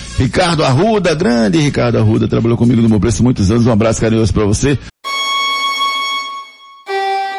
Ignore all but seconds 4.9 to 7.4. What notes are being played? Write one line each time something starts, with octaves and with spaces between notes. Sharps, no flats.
C#6
G4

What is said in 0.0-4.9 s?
Ricardo Arruda, grande Ricardo Arruda, trabalhou comigo no meu preço muitos anos. Um abraço carinhoso para você.